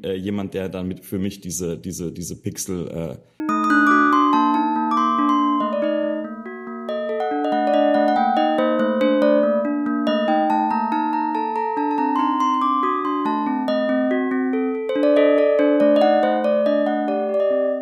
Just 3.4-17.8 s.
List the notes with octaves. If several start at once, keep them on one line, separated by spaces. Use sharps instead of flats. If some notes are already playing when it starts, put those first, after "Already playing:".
Already playing: D#4
A3 D#6
D#6
D4 F#6
D6
F#4 D#6
D4 C6
A#3 A5
D#4 A5
A#3
D6
A#3 C6
D4
C6
A#3
A3 D#5
D5
D#4 D#5
A3
A#3
F#4
A#3
A4 D#5
A4
F#5
D4
D#5
A3 F#5
D5
D4 D#5
A3 F#5
F#5
A#3 G5
D#4 D#5
A#3 C5
A3 C5
D4 C5
A3 D5
A#3
D4
A#3
A3 D#5
D#4 G5
A3 A5
A#3 A#5
D#4 A5
A#3 A#5
A4 A5
A4 A#5
D4 A5
A5
C4 A#5
C6
D#4 A#5
C4 C6
C6
D4 D6
F#4 D#6
D4 C6
A3 A5
C4
A3 D#5
C4
F#4
C4
A4
A4
C5
D4
D5
A4 D#5
A4 D5
D4 C5
A3 D5
D#5
D#4 F#5
A3 C5
A3 D5
D4 D#5
A3 F#5
G4 D5
G4
D5
D#5
C4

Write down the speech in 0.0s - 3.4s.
äh, jemand, der dann mit für mich diese, diese, diese Pixel äh,